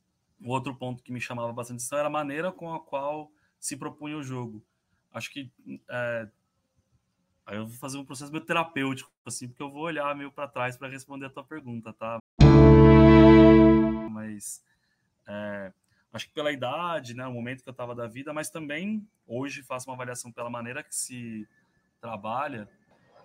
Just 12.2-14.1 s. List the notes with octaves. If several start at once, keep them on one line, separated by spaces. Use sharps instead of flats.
C#2 D3 A3 E4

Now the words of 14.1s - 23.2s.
Mas é, acho que pela idade, né, o momento que eu estava da vida, mas também hoje faço uma avaliação pela maneira que se trabalha.